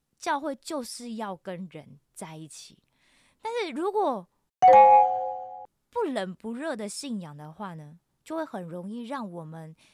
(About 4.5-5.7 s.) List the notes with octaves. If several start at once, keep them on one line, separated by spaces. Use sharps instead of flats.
F#5
C5
G#5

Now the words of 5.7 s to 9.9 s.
不冷不热的信仰的话呢，就会很容易让我们